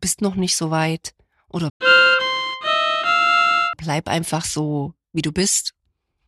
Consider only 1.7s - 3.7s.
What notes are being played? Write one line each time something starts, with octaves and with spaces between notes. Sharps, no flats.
C5 F6
C6
D#5 E5
F5 E6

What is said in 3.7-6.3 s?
bleib einfach so, wie du bist.